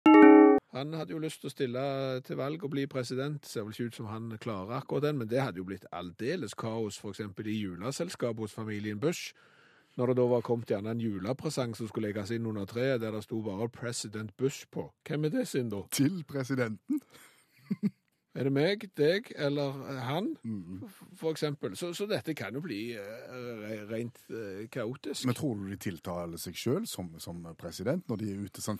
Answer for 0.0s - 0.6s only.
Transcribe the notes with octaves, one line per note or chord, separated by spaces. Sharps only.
D#4
G#4
C#4